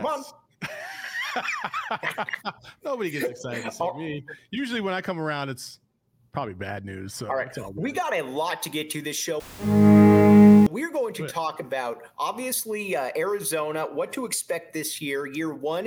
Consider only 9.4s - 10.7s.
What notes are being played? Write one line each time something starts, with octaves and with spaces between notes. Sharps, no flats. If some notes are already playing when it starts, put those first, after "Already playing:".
G#2 D#3 G#3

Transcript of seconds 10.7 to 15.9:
We're going to talk about obviously uh, Arizona, what to expect this year, year one